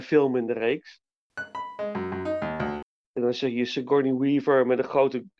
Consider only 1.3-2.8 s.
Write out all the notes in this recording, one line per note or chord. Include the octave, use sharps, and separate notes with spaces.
F#6
B5
G#3
F#2
F#2
D#4
D#2
D2